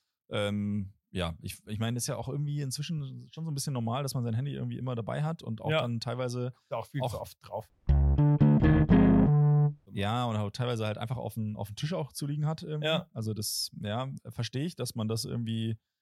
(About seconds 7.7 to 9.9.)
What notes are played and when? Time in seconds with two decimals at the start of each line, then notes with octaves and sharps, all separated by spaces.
7.89 C#2
8.18 D3
8.41 D3 A3
8.60 E1 D2 D#3
8.89 G1 F3 G#3 C4
9.26 D3